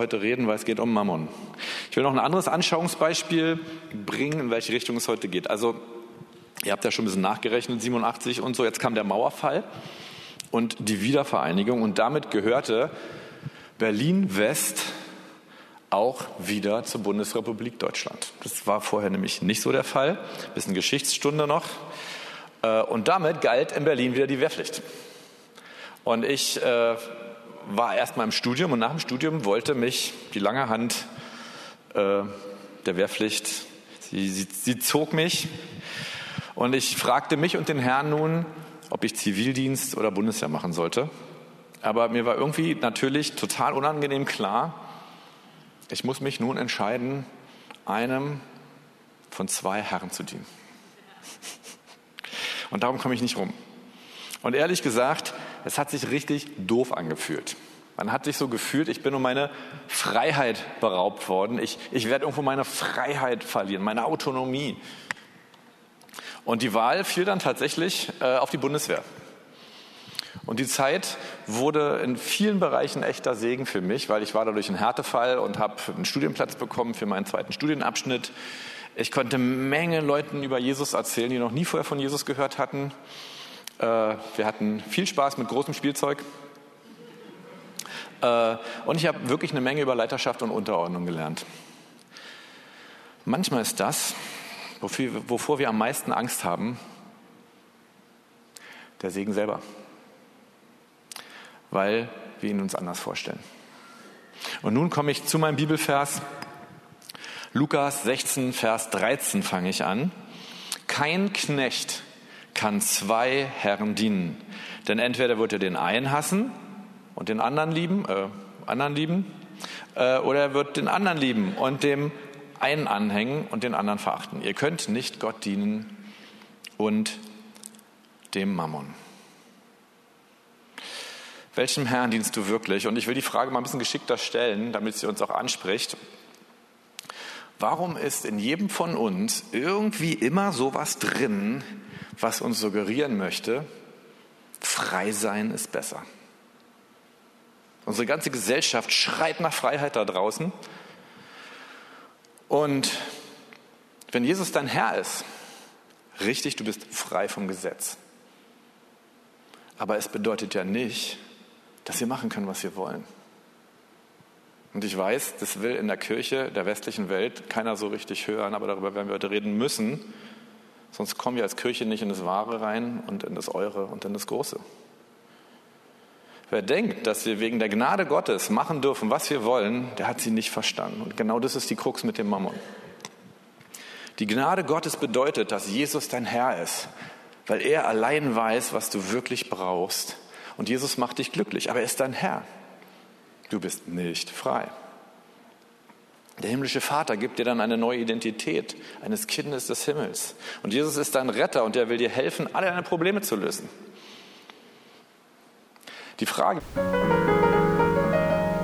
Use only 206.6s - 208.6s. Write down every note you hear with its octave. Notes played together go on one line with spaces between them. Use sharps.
F#2 C#5
B4
E3 G#3
A#4
F#2 G#4
A#4
E3 G#3 G#4
F#2 A#4
C#5
E3 G#3
D#5
F#2 D#5